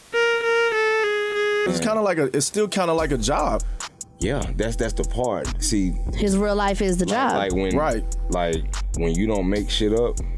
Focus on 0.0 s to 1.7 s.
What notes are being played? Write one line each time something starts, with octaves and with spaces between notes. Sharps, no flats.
A#4
A#4
A4
G#4
G#4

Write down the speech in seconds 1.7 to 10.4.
Because it's kind of like a, it's still kind of like a job. yeah, that's that's the part. See, His real life is the job. like when Right. like when you don't make shit up